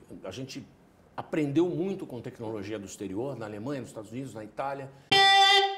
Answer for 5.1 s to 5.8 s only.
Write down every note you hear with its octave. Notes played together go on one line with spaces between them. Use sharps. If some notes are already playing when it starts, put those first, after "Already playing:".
G4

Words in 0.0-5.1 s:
A gente aprendeu muito com tecnologia do exterior, na Alemanha, nos Estados Unidos, na Itália,